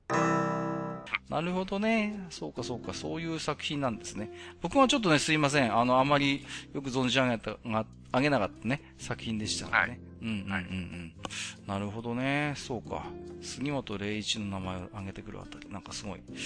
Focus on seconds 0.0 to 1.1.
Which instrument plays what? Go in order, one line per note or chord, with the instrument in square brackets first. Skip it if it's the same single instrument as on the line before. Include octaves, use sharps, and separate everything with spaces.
[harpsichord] C2 E3